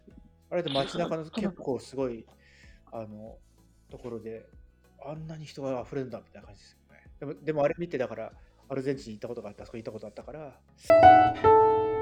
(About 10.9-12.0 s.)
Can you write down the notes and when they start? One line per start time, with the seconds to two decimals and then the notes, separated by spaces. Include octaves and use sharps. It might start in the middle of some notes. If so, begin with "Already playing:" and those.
Already playing: E5
11.03 F#5
11.44 A4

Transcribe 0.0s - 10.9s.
あれで街中の結構すごい、あの、ところで、あんなに人が溢れるんだみたいな感じですよね。でも、でもあれ見て、だから、アルゼンチンに行ったことがあって、あそこに行ったことあったから、